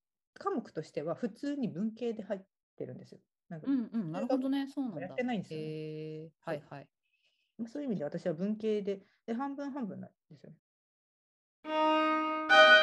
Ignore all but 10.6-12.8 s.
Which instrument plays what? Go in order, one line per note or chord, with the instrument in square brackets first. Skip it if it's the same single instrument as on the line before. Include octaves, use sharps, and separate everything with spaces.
[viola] D#4
[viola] D#5 G5 [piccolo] F#6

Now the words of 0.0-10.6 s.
科目としては普通に文系で入ってるんですよ。なんかうんうん、なるほどね、そうなんだ。やってないんですよねはいはい。まあそういう意味で私は文系でで、半分半分なんですよね。